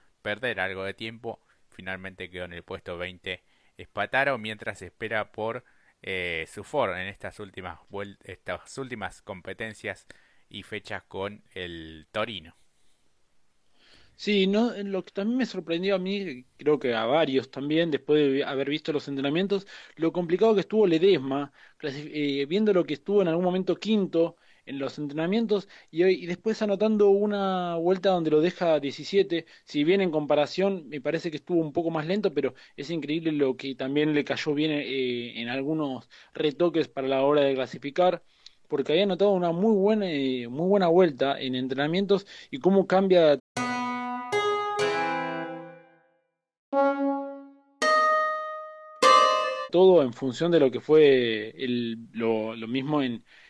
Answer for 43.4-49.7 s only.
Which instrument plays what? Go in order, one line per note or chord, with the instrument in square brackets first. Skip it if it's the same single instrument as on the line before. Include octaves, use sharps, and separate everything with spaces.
[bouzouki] B3
G#4
E3 C4
[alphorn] C#4
[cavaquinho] D#5
C5 D5 D#5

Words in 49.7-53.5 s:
todo en función de lo que fue el, lo, mismo en,